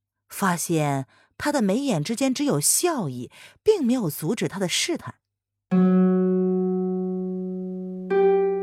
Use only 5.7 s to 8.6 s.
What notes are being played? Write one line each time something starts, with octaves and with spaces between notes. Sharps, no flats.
F#3
G4